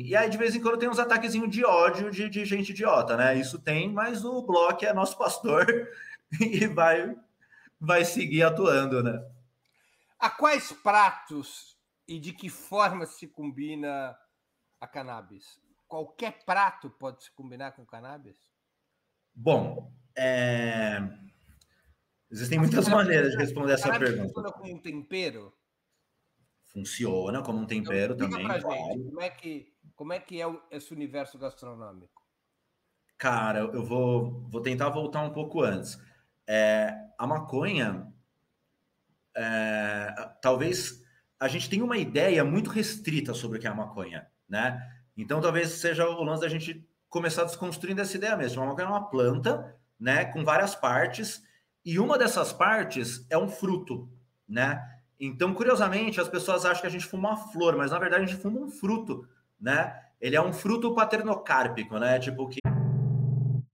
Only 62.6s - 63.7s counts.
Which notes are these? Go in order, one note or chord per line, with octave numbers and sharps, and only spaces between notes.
B2 D3 G3 G#3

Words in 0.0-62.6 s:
E aí, de vez em quando, tem uns ataquezinhos de ódio de, de gente idiota, né? Isso tem, mas o Block é nosso pastor e vai, vai seguir atuando, né? A quais pratos e de que forma se combina a cannabis? Qualquer prato pode se combinar com cannabis? Bom, é... existem muitas maneiras de responder essa pergunta. Funciona com um tempero? Funciona como um tempero então, também. Gente, como, é que, como é que é esse universo gastronômico? Cara, eu vou, vou tentar voltar um pouco antes. É, a maconha, é, talvez a gente tenha uma ideia muito restrita sobre o que é a maconha, né? Então, talvez seja o lance da gente começar desconstruindo essa ideia mesmo. A maconha é uma planta, né, com várias partes, e uma dessas partes é um fruto, né? Então, curiosamente, as pessoas acham que a gente fuma uma flor, mas na verdade a gente fuma um fruto, né? Ele é um fruto paternocárpico, né? Tipo que.